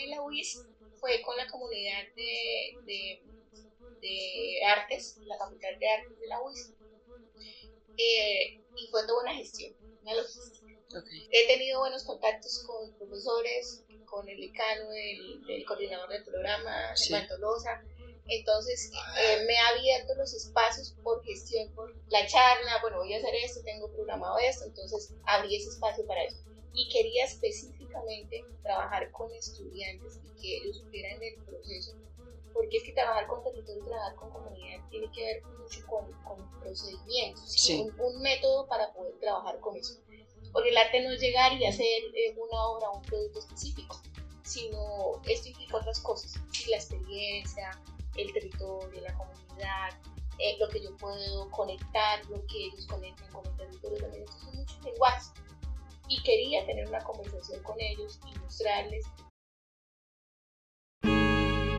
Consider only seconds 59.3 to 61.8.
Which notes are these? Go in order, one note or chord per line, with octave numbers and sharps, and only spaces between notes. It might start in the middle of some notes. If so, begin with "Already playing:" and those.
G#1 A3 D#4 G#4 C#5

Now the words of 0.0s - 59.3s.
en la UIS, fue con la comunidad de, de, artes, la Facultad de Artes de la UIS. Eh, y fue toda una gestión, una logística. He tenido buenos contactos con profesores, con el decano, el, coordinador del programa, sí. Tolosa. Entonces eh, me ha abierto los espacios por gestión, por la charla, bueno, voy a hacer esto, tengo programado esto, entonces abrí ese espacio para eso. Y quería específicamente trabajar con estudiantes y que ellos supieran el proceso, porque es que trabajar con territorio, trabajar con comunidad tiene que ver mucho con, con procedimientos, un, un método para poder trabajar con eso. Porque el arte no es llegar y hacer eh, una obra o un producto específico, sino esto implica otras cosas, la experiencia, el territorio, la comunidad, eh, lo que yo puedo conectar, lo que ellos conectan con el territorio, también estos son muchos lenguajes. Y quería tener una conversación con ellos y mostrarles